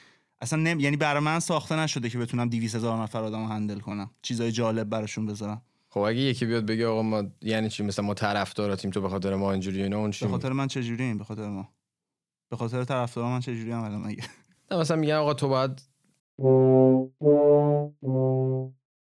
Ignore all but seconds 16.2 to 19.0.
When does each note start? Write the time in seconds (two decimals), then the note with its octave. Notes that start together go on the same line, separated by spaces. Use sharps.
16.41 C3
17.23 D3
18.05 C3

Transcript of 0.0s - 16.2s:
اصلا نم... یعنی برای من ساخته نشده که بتونم 200 هزار نفر آدم رو هندل کنم. چیزای جالب براشون بذارم. خب اگه یکی بیاد بگه آقا ما یعنی چی؟ مثلا ما طرفداراتیم تو به خاطر ما اینجوری اینا اون چی به خاطر من چجوری به خاطر ما. به خاطر طرفدار من چجوری هم الان مگه؟ نه مثلا میگن آقا تو باید